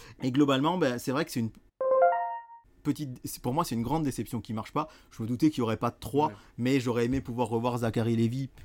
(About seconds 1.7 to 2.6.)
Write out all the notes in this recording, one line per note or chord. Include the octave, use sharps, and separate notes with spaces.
C5
C5
F5
A#5